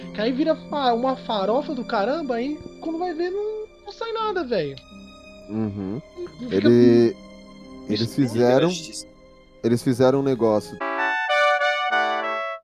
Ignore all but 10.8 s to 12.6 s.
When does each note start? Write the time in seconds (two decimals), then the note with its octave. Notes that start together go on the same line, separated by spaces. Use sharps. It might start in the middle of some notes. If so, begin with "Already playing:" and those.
Already playing: C#4 E4 G4
10.97 F#5 A5
11.28 D5 F#5
11.58 D5 F#5
11.90 A3 E4 G4 D5 F#5
12.20 C#5 E5